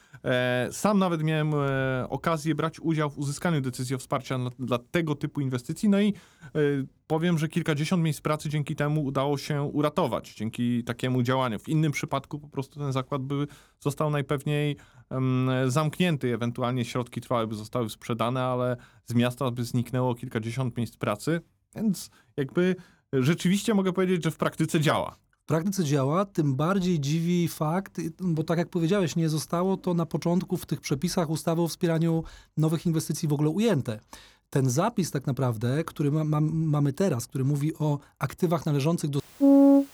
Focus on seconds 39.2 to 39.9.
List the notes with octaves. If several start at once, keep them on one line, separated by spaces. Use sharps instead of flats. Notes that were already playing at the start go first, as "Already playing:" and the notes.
C#4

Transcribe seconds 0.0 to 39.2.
E, Sam nawet miałem e, okazję brać udział w uzyskaniu decyzji o wsparciu dla, tego typu inwestycji. No i e, powiem, że kilkadziesiąt miejsc pracy dzięki temu udało się uratować, dzięki takiemu działaniu. W innym przypadku po prostu ten zakład by został najpewniej zamknięty, ewentualnie środki trwałe by zostały sprzedane, ale z miasta by zniknęło kilkadziesiąt miejsc pracy. Więc jakby rzeczywiście mogę powiedzieć, że w praktyce działa. Praktyce działa, tym bardziej dziwi fakt, bo tak jak powiedziałeś, nie zostało to na początku w tych przepisach ustawy o wspieraniu nowych inwestycji w ogóle ujęte. Ten zapis tak naprawdę, który ma, ma, mamy teraz, który mówi o aktywach należących do